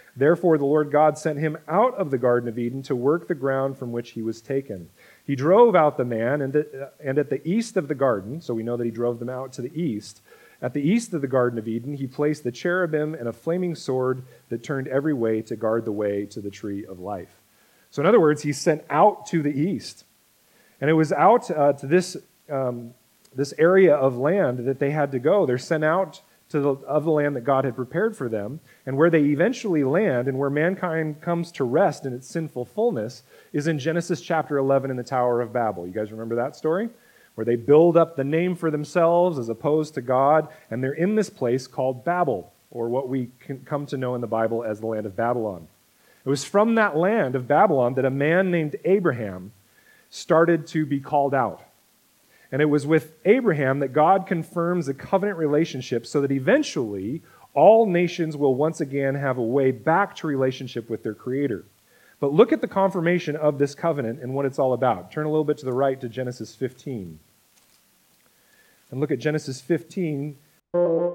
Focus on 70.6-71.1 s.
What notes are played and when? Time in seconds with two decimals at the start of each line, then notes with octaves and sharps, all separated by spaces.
70.74 F3
70.86 E3
70.98 F3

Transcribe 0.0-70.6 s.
Therefore, the Lord God sent him out of the Garden of Eden to work the ground from which he was taken. He drove out the man, and, and at the east of the garden, so we know that he drove them out to the east, at the east of the Garden of Eden, he placed the cherubim and a flaming sword that turned every way to guard the way to the tree of life. So, in other words, he sent out to the east. And it was out uh, to this, um, this area of land that they had to go. They're sent out to the, of the land that God had prepared for them. And where they eventually land and where mankind comes to rest in its sinful fullness is in Genesis chapter 11 in the Tower of Babel. You guys remember that story? Where they build up the name for themselves as opposed to God, and they're in this place called Babel, or what we come to know in the Bible as the land of Babylon. It was from that land of Babylon that a man named Abraham started to be called out. And it was with Abraham that God confirms a covenant relationship so that eventually all nations will once again have a way back to relationship with their Creator. But look at the confirmation of this covenant and what it's all about. Turn a little bit to the right to Genesis 15. And look at Genesis 15,